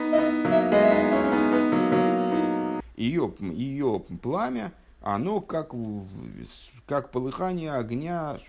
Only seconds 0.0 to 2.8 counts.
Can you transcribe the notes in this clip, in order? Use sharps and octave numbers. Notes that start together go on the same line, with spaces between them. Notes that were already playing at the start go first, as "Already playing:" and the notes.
Already playing: B3 D#4
E4 D#5
B3 D#4
F#3 A#3
E5
G#3 B3 D#5
E4 E5
B3 D#4 D#5
C#4 E4 C#5
C#4
B3 D#4
B3 D#4 B4
F#3 A#3
F#4
F#3 A#3
E4
B3 D#4 E4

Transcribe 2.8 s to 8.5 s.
Ее, ее пламя, оно как, как полыхание огня